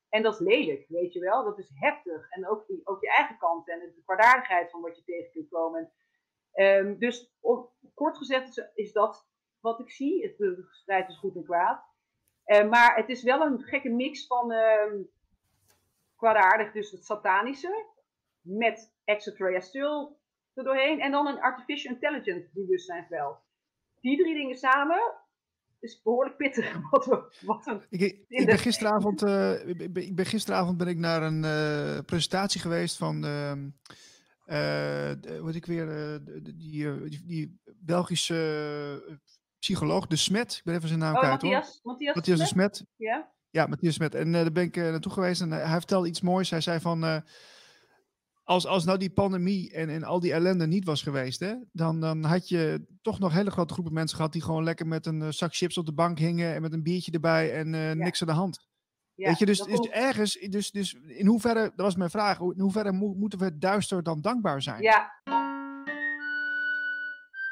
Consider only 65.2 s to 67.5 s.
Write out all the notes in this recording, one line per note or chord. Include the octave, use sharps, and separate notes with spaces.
C#4 A#5
D4 A#6
F#6
G6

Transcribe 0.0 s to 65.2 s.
En dat is lelijk, weet je wel. Dat is heftig. En ook, ook je eigen kant en de kwaadaardigheid van wat je tegen kunt komen. Um, dus kort gezegd is, dat wat ik zie. Het, strijd is goed en kwaad. Uh, maar het is wel een gekke mix van uh, kwaadaardig, dus het satanische, met extraterrestrial er doorheen. En dan een artificial intelligence bewustzijnsveld. Die drie dingen samen is behoorlijk pittig. Wat we, wat een, ik, ik, ben gisteravond, uh, ik, ben, gisteravond ben ik naar een uh, presentatie geweest van, uh, hoe heet ik weer, die, die, die Belgische psycholoog, de Smet. Ik ben even zijn naam oh, kwijt Matthias, hoor. Matthias, Matthias de Smet. Ja? Ja, Matthias Smet. En daar ben ik naartoe geweest en hij vertelde iets moois. Hij zei van, als, als nou die pandemie en, en al die ellende niet was geweest, hè, dan, dan had je toch nog hele grote groepen mensen gehad die gewoon lekker met een zak chips op de bank hingen en met een biertje erbij en ja. niks aan de hand. Ja, Weet je, dus, dus ergens, dus, dus in hoeverre, dat was mijn vraag, in hoeverre mo moeten we duister dan dankbaar zijn? Ja,